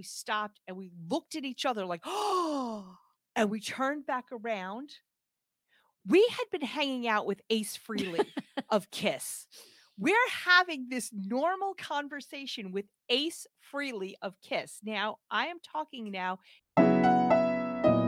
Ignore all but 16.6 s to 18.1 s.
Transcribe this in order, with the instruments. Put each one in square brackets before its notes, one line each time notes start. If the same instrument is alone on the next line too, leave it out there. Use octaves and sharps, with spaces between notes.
[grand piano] C#3 F#3 B3 E4 G#4 [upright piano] E5
[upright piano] F#5
E5
[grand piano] A#2 F#3 B3 E4 [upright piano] D#5